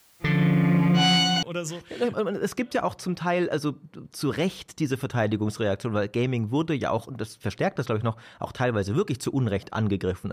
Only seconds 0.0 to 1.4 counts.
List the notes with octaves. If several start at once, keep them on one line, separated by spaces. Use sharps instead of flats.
D3 F3 C#4
F#5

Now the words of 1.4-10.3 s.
oder so. Es gibt ja auch zum Teil, also zu Recht diese Verteidigungsreaktion, weil Gaming wurde ja auch, und das verstärkt das, glaube ich, noch, auch teilweise wirklich zu Unrecht angegriffen.